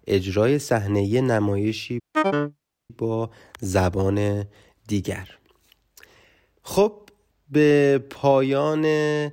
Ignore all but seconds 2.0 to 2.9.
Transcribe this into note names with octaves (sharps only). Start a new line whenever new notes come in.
D#4
G3
D3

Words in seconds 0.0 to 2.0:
اجرای صحنه نمایشی